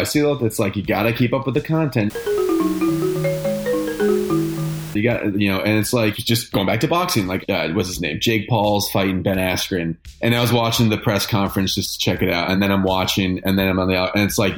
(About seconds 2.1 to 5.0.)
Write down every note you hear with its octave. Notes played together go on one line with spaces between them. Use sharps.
A#4
G#4
F#4
E4
F#3 D#4
E4
D#3
F#4
D#3
C#5
G#3 C#5
B4
D#4
A#4
G#3 G#4
F#4
D#3 E4
D#3